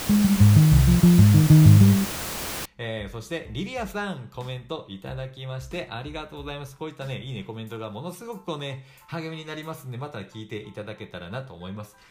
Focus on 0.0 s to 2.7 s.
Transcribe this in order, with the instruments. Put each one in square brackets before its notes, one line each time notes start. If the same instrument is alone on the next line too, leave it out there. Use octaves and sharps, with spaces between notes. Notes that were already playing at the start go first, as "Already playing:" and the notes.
[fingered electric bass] G#3
G3
G#2
D#3
C2
F3
F3
G#2
D#3
D#3
G#2
G3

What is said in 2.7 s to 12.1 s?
え、そして、リリアさん、コメントいただきまして、ありがとうございます。こういったね、いいね、コメントがものすごくこうね、励みになりますんで、また聞いてていただけたらなと思います。